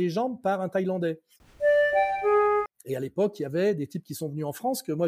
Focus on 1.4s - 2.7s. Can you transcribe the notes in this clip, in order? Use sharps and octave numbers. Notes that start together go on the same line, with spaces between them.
D5
G5
G#4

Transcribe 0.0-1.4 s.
les jambes par un Thaïlandais.